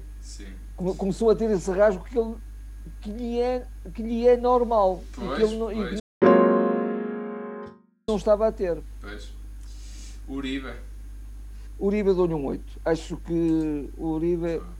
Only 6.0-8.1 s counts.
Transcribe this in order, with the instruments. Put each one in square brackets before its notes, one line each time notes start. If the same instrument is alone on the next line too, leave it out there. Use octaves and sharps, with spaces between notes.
[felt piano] F#3 G#3 A#3 C4 F4 C#5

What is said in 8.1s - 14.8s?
não estava a ter. Pois. Uribe. Uribe dou-lhe um 8. Acho que o Uribe.